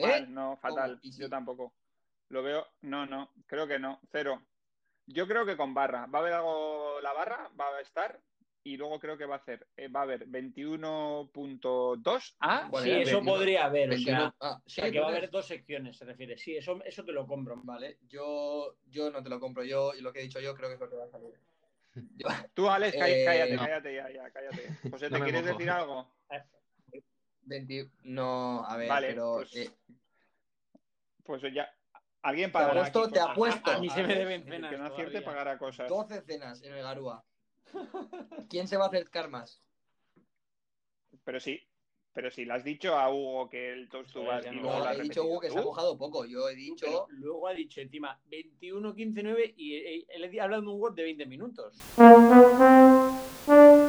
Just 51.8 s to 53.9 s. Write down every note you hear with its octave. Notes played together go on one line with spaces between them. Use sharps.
A#3
B3
C4
D4